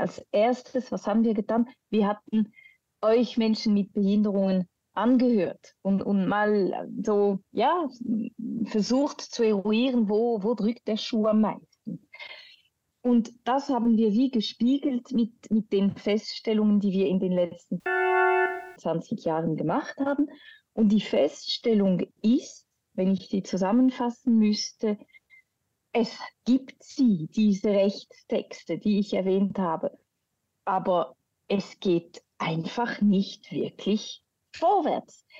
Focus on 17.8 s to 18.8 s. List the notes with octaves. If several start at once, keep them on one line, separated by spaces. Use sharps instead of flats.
F#4 F5 F#5 A5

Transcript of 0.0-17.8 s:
Als erstes, was haben wir getan? Wir hatten euch Menschen mit Behinderungen angehört und, und mal so, ja, versucht zu eruieren, wo, wo drückt der Schuh am meisten. Und das haben wir wie gespiegelt mit, mit den Feststellungen, die wir in den letzten